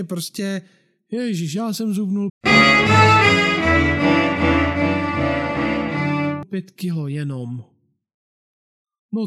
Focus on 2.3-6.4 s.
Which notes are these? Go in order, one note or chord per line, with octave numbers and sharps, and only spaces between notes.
D2 C#3 E3 G#4
G#2 E3 A4
F#2 E3 G#4
E2 D3 E4
F#2 C#3 E3 D4
E2 C#3 E3 D4
F#2 E3 D4
E2 C#3 E3
D2 C#3 E3
F#2 D3 D4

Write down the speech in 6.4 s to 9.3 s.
pět kilo jenom. No